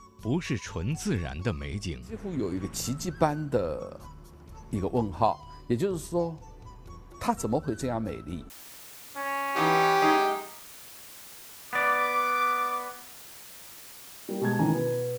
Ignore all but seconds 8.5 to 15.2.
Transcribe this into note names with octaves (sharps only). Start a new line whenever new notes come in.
C#4
E3 B3 D#4 G4
F#2 G#3 D#4
B3 D5 D6
F#3 G3 A#3
B2 G#3 A5 G#6
A1 D#3 G#5 A#5
B2 B3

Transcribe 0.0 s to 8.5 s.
不是纯自然的美景，几乎有一个奇迹般的一个问号，也就是说，它怎么会这样美丽？